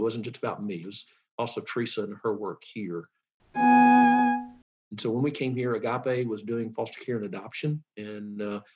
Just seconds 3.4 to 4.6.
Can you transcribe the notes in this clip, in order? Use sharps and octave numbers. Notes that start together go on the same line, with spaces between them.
B3 G#5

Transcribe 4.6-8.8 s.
And so when we came here, Agape was doing foster care and adoption, and uh,